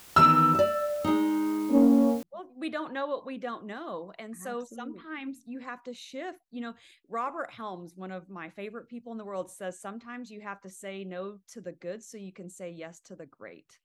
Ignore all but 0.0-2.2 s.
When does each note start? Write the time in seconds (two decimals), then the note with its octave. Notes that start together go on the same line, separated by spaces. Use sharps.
0.16 D#3 E3 B3 E6
0.55 D5 E5
1.04 G#3 D#4
1.71 A#3 C#4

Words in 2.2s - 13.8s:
Well, we don't know what we don't know. And so Absolutely. sometimes you have to shift. You know, Robert Helms, one of my favorite people in the world, says sometimes you have to say no to the good so you can say yes to the great.